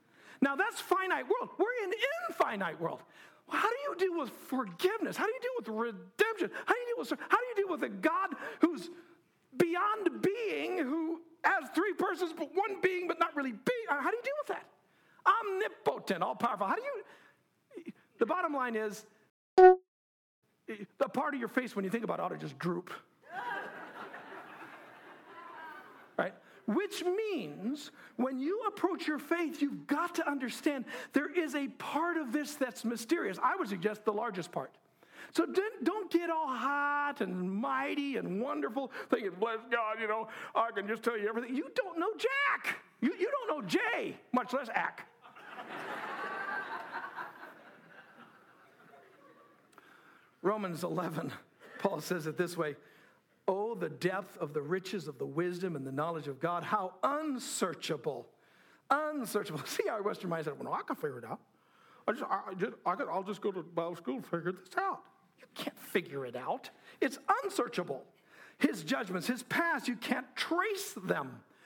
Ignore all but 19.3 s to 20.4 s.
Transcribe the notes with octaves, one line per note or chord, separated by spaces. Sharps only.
F#4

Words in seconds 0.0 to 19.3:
Now that's finite world. We're in infinite world. How do you deal with forgiveness? How do you deal with redemption? How do you deal with how do you deal with a God who's beyond being, who has three persons but one being, but not really being? How do you deal with that? Omnipotent, all powerful. How do you? The bottom line is,